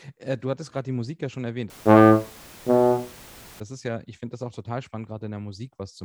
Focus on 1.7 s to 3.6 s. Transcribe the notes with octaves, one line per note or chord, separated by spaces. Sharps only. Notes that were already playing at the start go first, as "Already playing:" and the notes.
A2
B2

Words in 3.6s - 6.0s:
Das ist ja, ich finde das auch total spannend, gerade in der Musik was zu